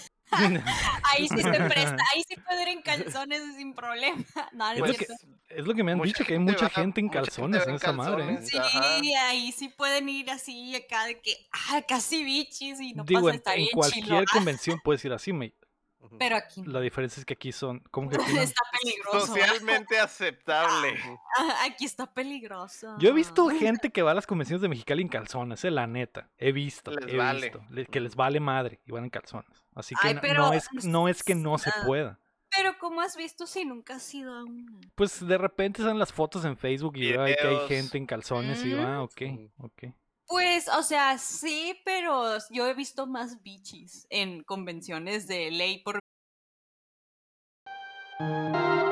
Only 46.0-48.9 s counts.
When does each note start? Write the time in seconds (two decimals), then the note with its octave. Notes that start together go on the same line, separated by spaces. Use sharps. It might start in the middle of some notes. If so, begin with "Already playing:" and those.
47.66 G5
48.20 D#3 G#5
48.54 F4 G4 E5 F5 A#5 C6